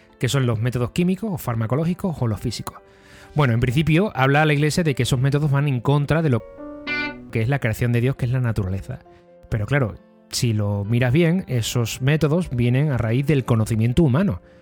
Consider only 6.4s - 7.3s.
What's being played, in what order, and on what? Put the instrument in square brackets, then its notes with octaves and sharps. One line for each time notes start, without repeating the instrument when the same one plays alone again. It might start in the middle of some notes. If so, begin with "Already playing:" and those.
Already playing: [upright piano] A#4 C#5
D4
[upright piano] B2 [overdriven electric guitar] D4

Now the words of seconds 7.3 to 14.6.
que es la creación de Dios, que es la naturaleza. Pero claro, si lo miras bien, esos métodos vienen a raíz del conocimiento humano,